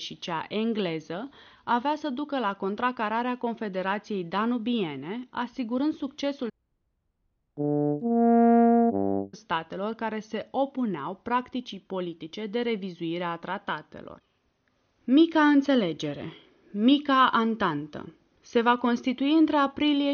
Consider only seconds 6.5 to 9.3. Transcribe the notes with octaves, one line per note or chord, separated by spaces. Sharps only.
D3
A#3
G2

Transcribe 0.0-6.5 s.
și cea engleză avea să ducă la contracararea Confederației Danubiene, asigurând succesul